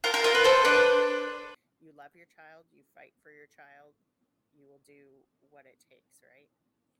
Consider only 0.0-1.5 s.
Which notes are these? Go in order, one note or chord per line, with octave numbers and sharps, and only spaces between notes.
F4 A#4
A#4
F4 A#4
B4
A4 C5
D4 B4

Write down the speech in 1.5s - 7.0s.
you love your child, you fight for your child, you will do what it takes, right?